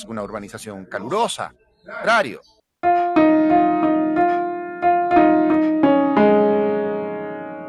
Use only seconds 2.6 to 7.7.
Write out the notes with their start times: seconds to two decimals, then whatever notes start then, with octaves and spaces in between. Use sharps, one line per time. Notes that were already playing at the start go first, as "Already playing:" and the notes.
2.83 F4
3.16 D#4
3.50 F4
3.83 D#4
4.16 F4
4.82 F4
5.11 F4
5.16 D#4
5.50 D#4
5.83 C#4
6.17 G#3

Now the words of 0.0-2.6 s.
una urbanización calurosa, contrario,